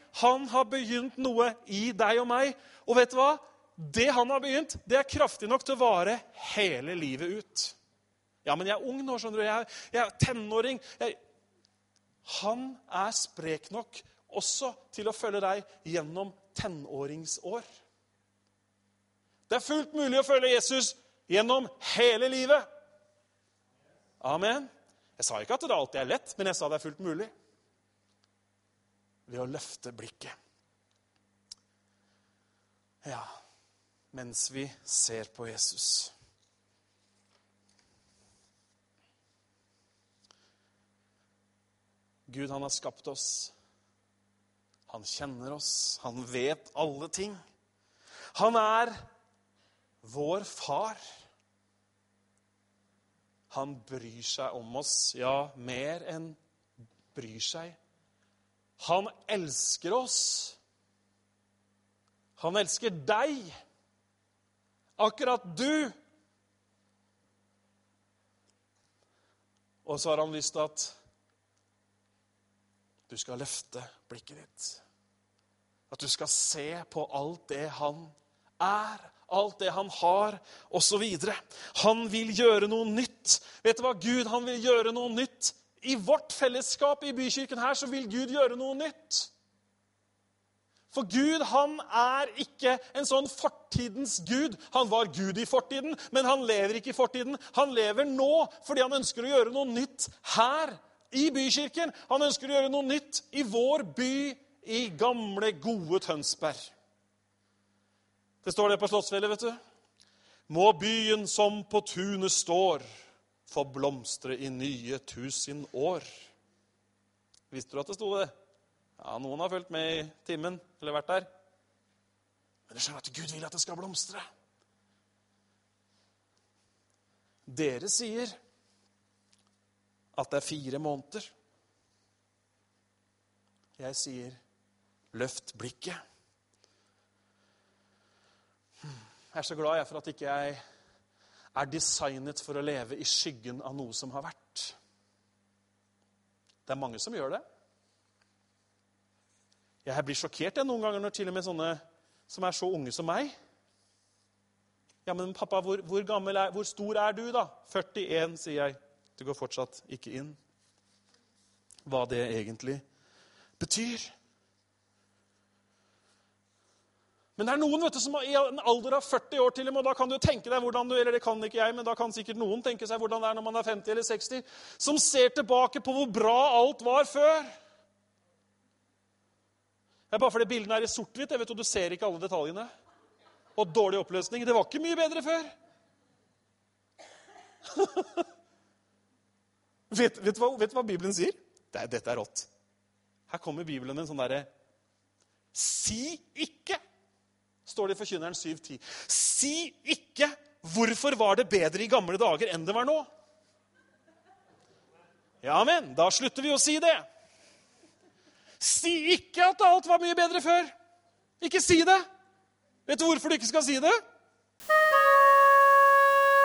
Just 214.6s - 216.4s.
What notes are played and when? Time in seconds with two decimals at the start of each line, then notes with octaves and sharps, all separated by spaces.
214.69 D#5
214.92 C#5